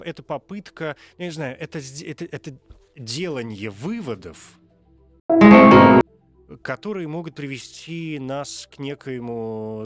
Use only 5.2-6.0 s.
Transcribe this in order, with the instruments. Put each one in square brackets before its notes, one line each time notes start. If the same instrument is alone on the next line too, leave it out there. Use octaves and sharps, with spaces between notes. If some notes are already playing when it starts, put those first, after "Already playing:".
[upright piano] E4
[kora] G#3
[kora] A3 [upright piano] C4
[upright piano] B2 [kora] A#3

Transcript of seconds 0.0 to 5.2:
это попытка, я не знаю, это это это делание выводов,